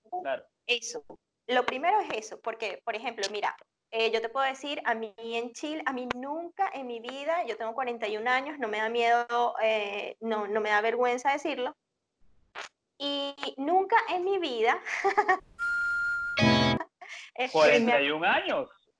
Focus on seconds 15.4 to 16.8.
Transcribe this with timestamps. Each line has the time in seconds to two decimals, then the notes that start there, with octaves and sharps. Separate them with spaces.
15.60 F6
16.38 F1 A2 B3 E4 C#5 D#5 G#5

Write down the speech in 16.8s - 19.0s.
este, me- 41 años.